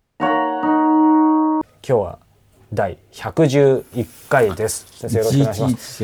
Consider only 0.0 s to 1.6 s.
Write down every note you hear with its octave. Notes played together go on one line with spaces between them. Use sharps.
C#5 F#5 A#5
D#4